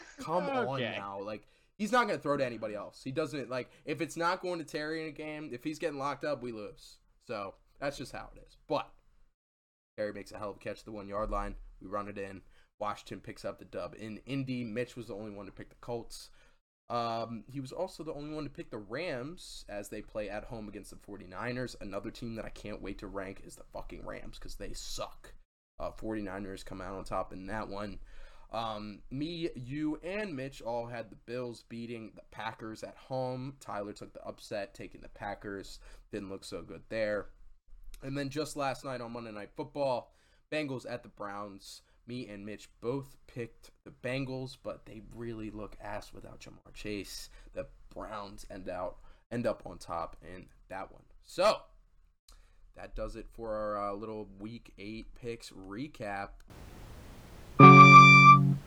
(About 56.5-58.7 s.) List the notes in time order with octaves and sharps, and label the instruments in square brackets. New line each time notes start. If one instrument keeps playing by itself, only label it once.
[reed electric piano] C#3 F#3 [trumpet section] D6